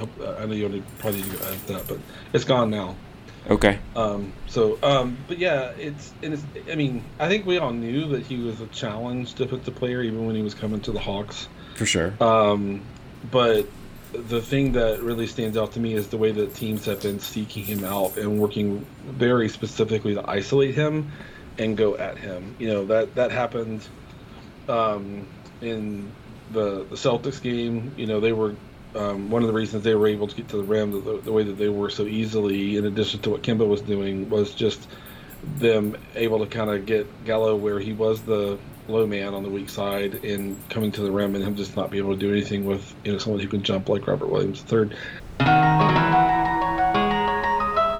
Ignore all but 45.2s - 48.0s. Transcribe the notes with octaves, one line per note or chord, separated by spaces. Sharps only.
C#3
D#3 F#5
A#5
G#3 C#5
F#3
E3 A#4
F#5
A#5
A#5
C#5
F#5
G#3 C#5
A#5
C#5
A#5
D#6
E5